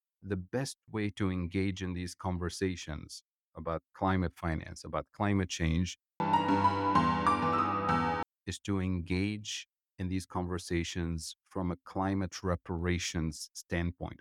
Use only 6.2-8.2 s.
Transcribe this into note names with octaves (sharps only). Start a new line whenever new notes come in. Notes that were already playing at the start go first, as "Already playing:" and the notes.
Already playing: G2 E3 A5 B5
A#5
G2
B5
E2 C6
D6
E3
E6
D#6
E2 E6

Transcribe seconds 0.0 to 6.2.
the best way to engage in these conversations about climate finance, about climate change,